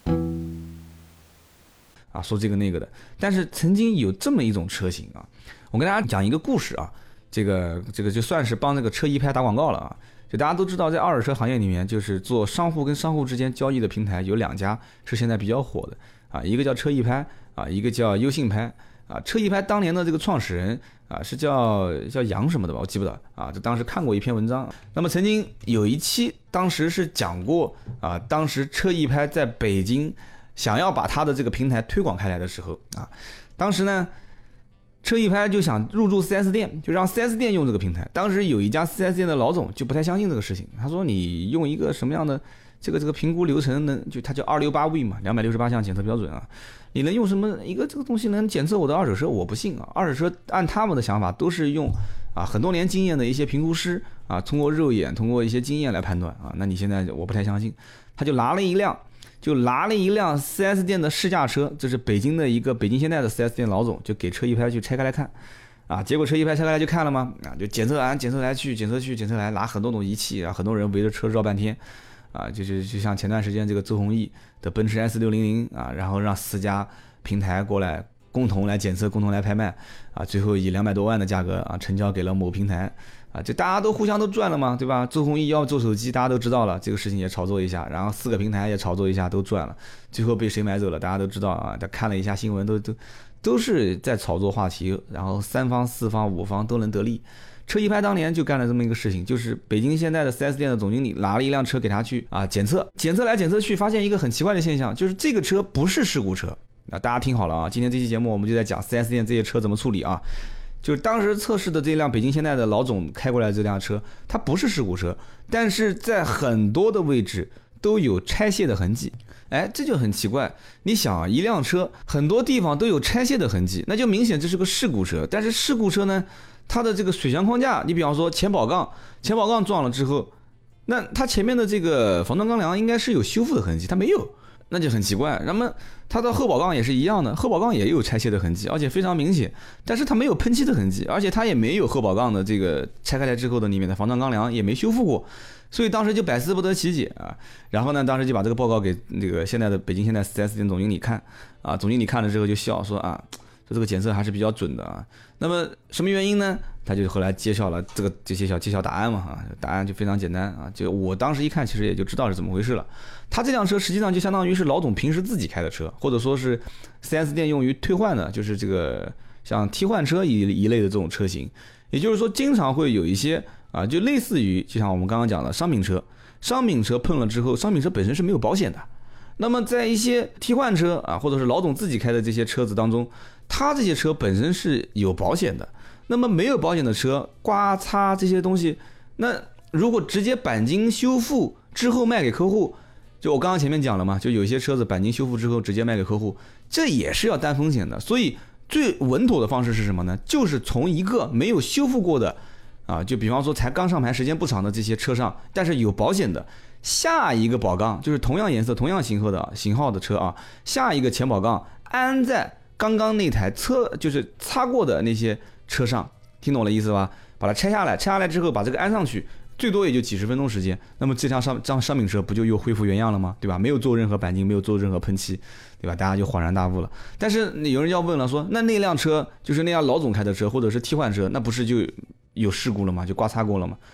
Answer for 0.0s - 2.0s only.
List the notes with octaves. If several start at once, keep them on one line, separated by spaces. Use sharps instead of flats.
E2 E3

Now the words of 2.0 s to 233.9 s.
啊说这个那个的。但是曾经有这么一种车型啊，我跟大家讲一个故事啊，这个这个就算是帮那个车一拍打广告了啊。就大家都知道，在二手车行业里面，就是做商户跟商户之间交易的平台有两家是现在比较火的啊，一个叫车易拍啊，一个叫优信拍啊。车易拍当年的这个创始人啊是叫叫杨什么的吧，我记不得啊。就当时看过一篇文章，那么曾经有一期，当时是讲过啊，当时车易拍在北京想要把他的这个平台推广开来的时候啊，当时呢。车一拍就想入驻 4S 店，就让 4S 店用这个平台。当时有一家 4S 店的老总就不太相信这个事情，他说：“你用一个什么样的 这个这个评估流程能就他叫二六八 V 嘛，两百六十八项检测标准啊，你能用什么一个这个东西能检测我的二手车？我不信啊！二手车按他们的想法都是用啊很多年经验的一些评估师啊，通过肉眼通过一些经验来判断啊。那你现在我不太相信，他就拿了一辆 就拿了一辆 4S 店的试驾车，这是北京的一个北京现代的 4S 店老总，就给车一拍去拆开来看。啊，结果车一拍拆开来就看了吗？啊，就检测完检测来去检测去检测来，拿很多种仪器，啊很多人围着车绕半天，啊，就是就像前段时间这个周鸿祎 的奔驰 S 六零零啊，然后让私家 平台过来共同来检测，共同来拍卖，啊，最后以两百多万的价格啊成交给了某平台，啊，就大家都互相都赚了嘛，对吧？周鸿祎要做手机，大家都知道了，这个事情也炒作一下，然后四个平台也炒作一下，都赚了，最后被谁买走了？大家都知道啊，他看了一下新闻，都都。都是在炒作话题，然后三方、四方、五方都能得利。车一拍当年就干了这么一个事情，就是北京现代的 4S 店的总经理拿了一辆车给他去啊检测，检测来检测去，发现一个很奇怪的现象，就是这个车不是事故车。那大家听好了啊，今天这期节目我们就在讲 4S 店这些车怎么处理啊。就是当时测试的这辆北京现代的老总开过来这辆车，它不是事故车，但是在很多的位置。都有拆卸的痕迹，哎，这就很奇怪。你想啊，一辆车很多地方都有拆卸的痕迹，那就明显这是个事故车。但是事故车呢，它的这个水箱框架，你比方说前保杠，前保杠撞了之后，那它前面的这个防撞钢梁应该是有修复的痕迹，它没有，那就很奇怪。那么它的后保杠也是一样的，后保杠也有拆卸的痕迹，而且非常明显，但是它没有喷漆的痕迹，而且它也没有后保杠的这个拆开来之后的里面的防撞钢梁也没修复过。所以当时就百思不得其解啊，然后呢，当时就把这个报告给那个现在的北京现代 4S 店总经理看 啊，总经理看了之后就笑说啊，说这个检测还是比较准的啊。那么什么原因呢？他就后来揭晓了这个就揭晓揭晓答案嘛啊，答案就非常简单啊，就我当时一看其实也就知道是怎么回事了。他这辆车实际上就相当于是老总平时自己开的车，或者说是 4S 店用于退换的，就是这个 像替换车一一类的这种车型，也就是说经常会有一些。啊，就类似于，就像我们刚刚讲的商品车，商品车碰了之后，商品车本身是没有保险的。那么在一些替换车啊，或者是老总自己开的这些车子当中，他这些车本身是有保险的。那么没有保险的车，刮擦这些东西，那如果直接钣金修复之后卖给客户，就我刚刚前面讲了嘛，就有些车子钣金修复之后直接卖给客户，这也是要担风险的。所以最稳妥的方式是什么呢？就是从一个没有修复过的。啊，就比方说才刚上牌时间不长的这些车上，但是有保险的，下一个保杠就是同样颜色、同样型号的型号的车啊，下一个前保杠安在刚刚那台车就是擦过的那些车上，听懂了意思吧？把它拆下来，拆下来之后把这个安上去，最多也就几十分钟时间，那么这辆商张商品车不就又恢复原样了吗？对吧？没有做任何钣金，没有做任何喷漆，对吧？大家就恍然大悟了。但是有人要问了，说那那辆车就是那辆老总开的车，或者是替换车，那不是就？有事故了吗？就刮擦过了吗？